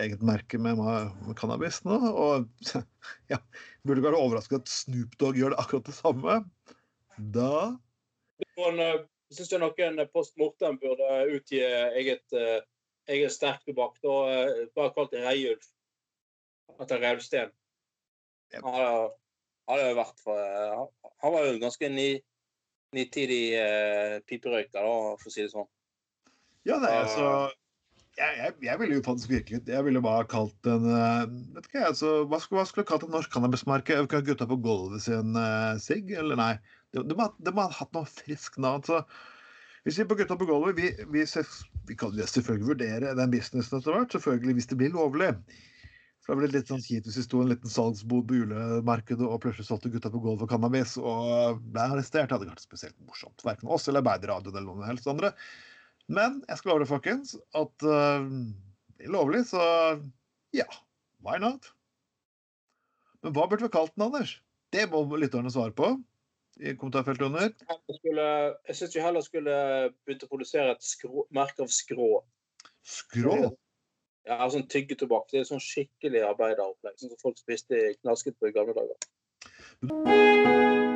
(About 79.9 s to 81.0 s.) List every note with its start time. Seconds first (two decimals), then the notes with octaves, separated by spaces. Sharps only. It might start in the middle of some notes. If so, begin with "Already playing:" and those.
Already playing: D#4
80.05 B3 G#4
80.44 B3 G#4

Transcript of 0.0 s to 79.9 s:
eget merke med, med, cannabis nå. Og ja, burde ikke være overrasket at Snoop Dogg gjør det akkurat det samme. Da Jeg syns noen post mortem burde utgi eget, eget eget sterktobakk. Da bare kalt Reiulf. Etter revsten. Yep. Han hadde jo vært for uh, Han var jo ganske ny, nitidig uh, piperøyker, da, for å si det sånn. Ja, nei, altså jeg, jeg, jeg, ville jo faktisk virkelig Jeg ville bare kalt den uh, vet ikke, altså, Hva skulle, hva skulle kalt en norsk cannabismerke? Gutta på gulvet sin uh, sigg? Eller nei? De, de, de, de har hatt noe friskt navn. Så hvis vi på Gutta på gulvet vi, vi, vi, kan selvfølgelig vurdere den businessen etter hvert, selvfølgelig hvis det blir lovlig. Så det ble litt sånn kjipt hvis vi sto en liten salgsbod på julemarkedet og plutselig solgte Gutta på gulvet cannabis og ble arrestert. Det hadde ikke vært spesielt morsomt. Verken oss eller Arbeiderradioen eller noen helst andre. Men jeg skal love deg, folkens, at uh, det er lovlig, så ja, why not? Men hva burde vi kalt den, Anders? Det må lytterne svare på i kommentarfeltet under. Jeg syns vi heller skulle begynt å produsere et skrå, merke av skrå. Skrå? Ja, sånn tyggetobakk. Det er sånn skikkelig arbeideropplegg. Sånn som folk spiste knasket på i gamle dager. Men